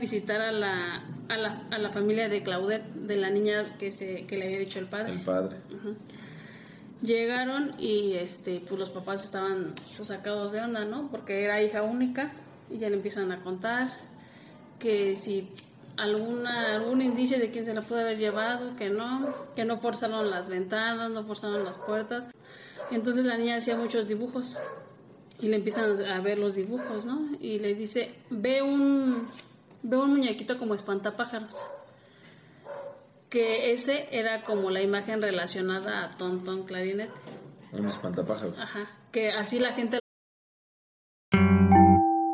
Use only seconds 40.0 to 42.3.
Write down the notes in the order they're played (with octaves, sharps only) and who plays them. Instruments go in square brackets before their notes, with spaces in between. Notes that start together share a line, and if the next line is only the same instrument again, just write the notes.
[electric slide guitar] F#2 G3
[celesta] E4 G5